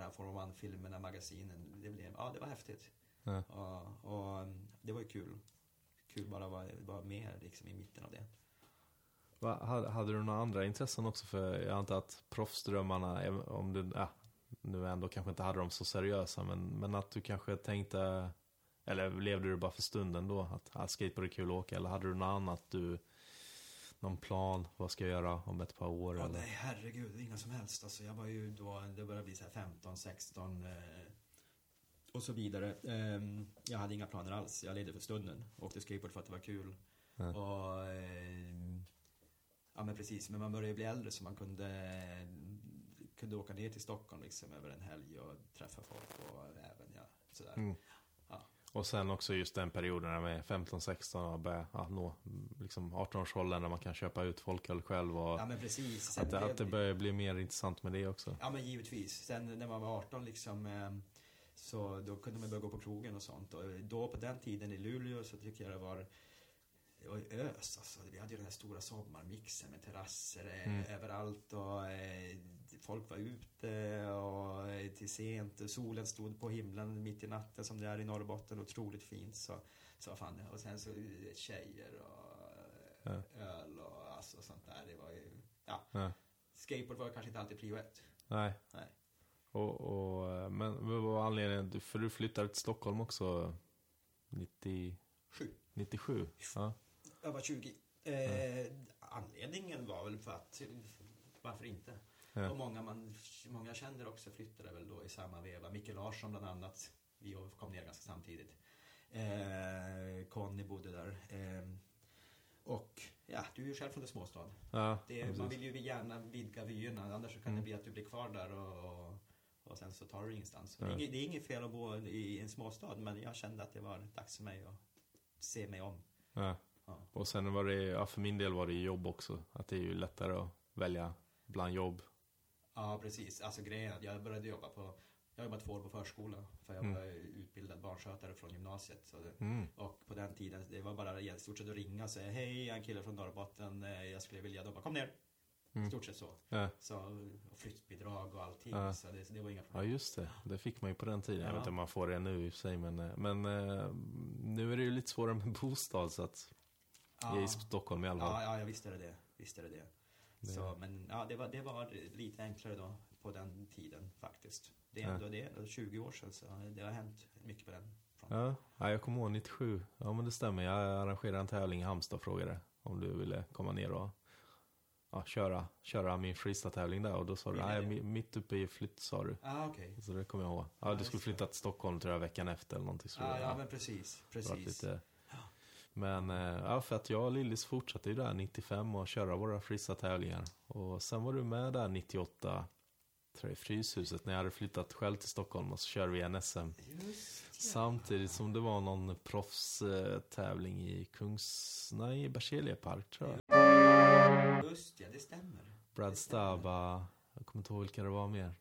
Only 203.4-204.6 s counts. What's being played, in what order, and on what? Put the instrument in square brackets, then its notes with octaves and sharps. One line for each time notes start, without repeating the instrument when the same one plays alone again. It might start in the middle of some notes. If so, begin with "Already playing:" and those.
[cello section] C#3 G3 [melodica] D5